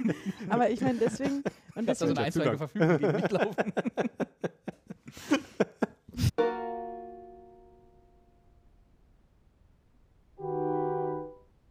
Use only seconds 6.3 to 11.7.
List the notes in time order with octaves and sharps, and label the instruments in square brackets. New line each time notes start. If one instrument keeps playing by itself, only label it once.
[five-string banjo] A#3 F4 F#4 A#4
[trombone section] D#3 D#4 F#4 G4 B4